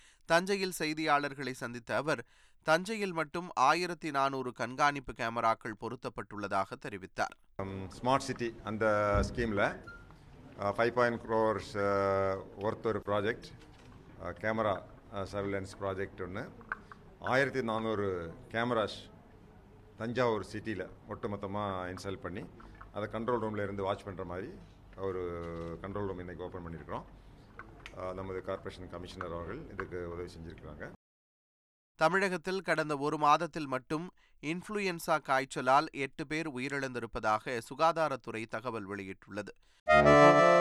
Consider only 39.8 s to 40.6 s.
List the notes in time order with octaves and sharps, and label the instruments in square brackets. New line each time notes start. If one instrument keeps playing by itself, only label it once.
[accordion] D2 D#5 F5
D3 D5 E5
F3
F3